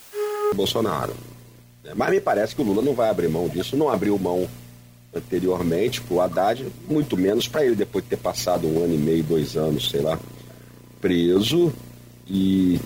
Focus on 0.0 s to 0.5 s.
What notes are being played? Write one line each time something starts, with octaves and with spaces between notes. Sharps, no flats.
G#4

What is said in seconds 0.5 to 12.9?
o Bolsonaro. Né? Mas me parece que o Lula não vai abrir mão disso, não abriu mão anteriormente para o Haddad, muito menos para ele, depois de ter passado um ano e meio, dois anos, sei lá, preso e